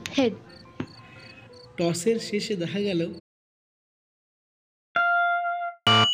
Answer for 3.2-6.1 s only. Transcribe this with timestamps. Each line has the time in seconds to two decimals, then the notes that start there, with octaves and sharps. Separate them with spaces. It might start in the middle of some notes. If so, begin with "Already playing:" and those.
4.96 F5
5.87 A2 F5 D6 F#7